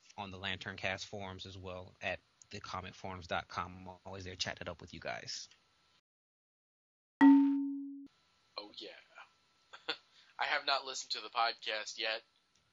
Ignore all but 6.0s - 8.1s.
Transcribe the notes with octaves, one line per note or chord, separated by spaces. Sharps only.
C#4